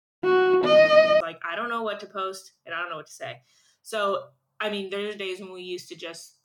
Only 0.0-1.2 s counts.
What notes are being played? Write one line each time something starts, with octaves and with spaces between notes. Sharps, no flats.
F#4
D#5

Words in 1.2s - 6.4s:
like I don't know what to post and I don't know what to say. So I mean there's days when we used to just